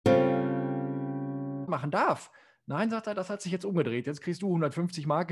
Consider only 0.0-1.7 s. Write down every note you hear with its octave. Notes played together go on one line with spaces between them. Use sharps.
C#3 G3 C4 F4 A4